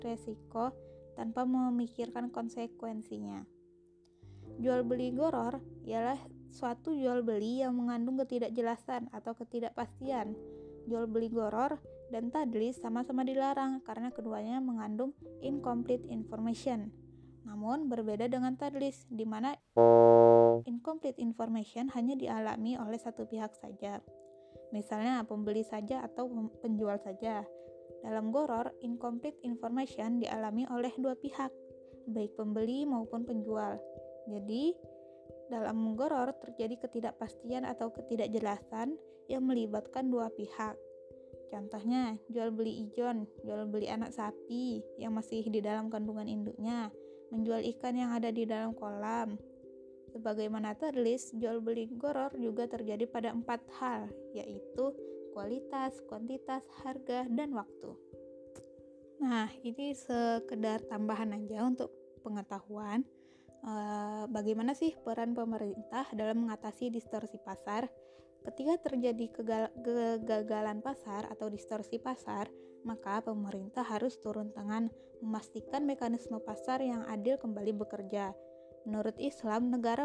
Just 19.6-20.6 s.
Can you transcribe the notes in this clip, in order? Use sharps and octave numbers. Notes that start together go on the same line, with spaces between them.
A#2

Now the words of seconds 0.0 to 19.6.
resiko tanpa memikirkan konsekuensinya. Jual beli goror ialah suatu jual beli yang mengandung ketidakjelasan atau ketidakpastian. Jual beli goror dan tadlis sama-sama dilarang karena keduanya mengandung incomplete information. Namun berbeda dengan tadlis, di mana